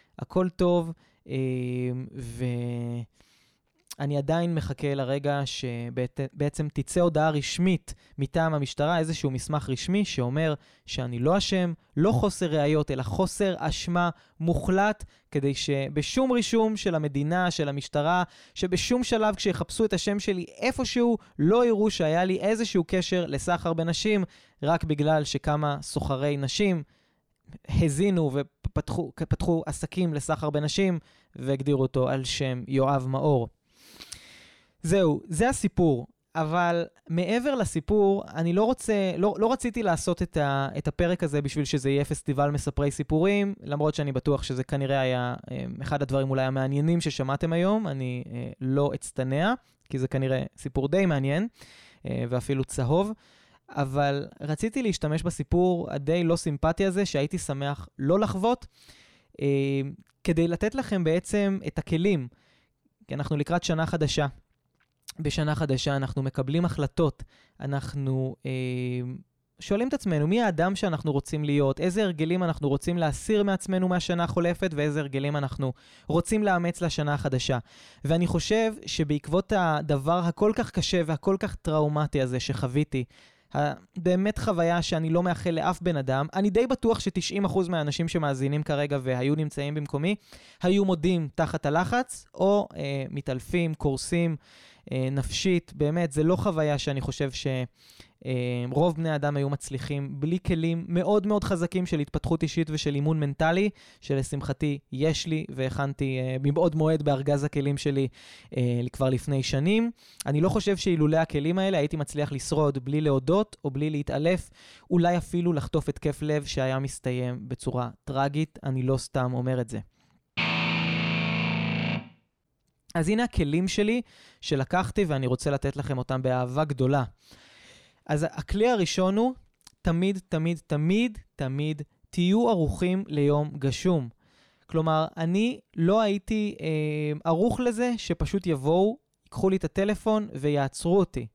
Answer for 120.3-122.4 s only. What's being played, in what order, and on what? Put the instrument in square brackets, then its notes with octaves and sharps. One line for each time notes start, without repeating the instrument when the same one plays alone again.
[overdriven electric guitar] E2 A2